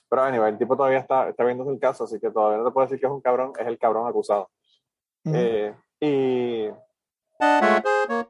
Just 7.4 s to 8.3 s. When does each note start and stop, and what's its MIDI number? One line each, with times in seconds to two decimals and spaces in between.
7.41 7.59 62
7.41 7.59 75
7.41 7.59 78
7.41 7.59 81
7.61 7.78 56
7.61 7.78 57
7.61 7.78 65
7.61 7.78 73
7.61 7.78 76
7.61 7.78 78
7.85 8.04 68
7.85 8.04 72
8.09 8.21 58
8.09 8.21 73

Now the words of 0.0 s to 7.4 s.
Pero a el tipo todavía está, está viendo el caso, así que todavía no te puedo decir que es un cabrón, es el cabrón acusado. eh, y,